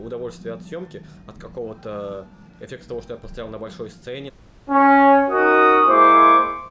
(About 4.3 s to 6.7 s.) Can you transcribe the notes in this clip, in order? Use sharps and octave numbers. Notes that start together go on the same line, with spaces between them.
C#4
C#4 D#4 F#4 A#4 D#5 D#6
G#3 A#3 E4 C5 C#6 D6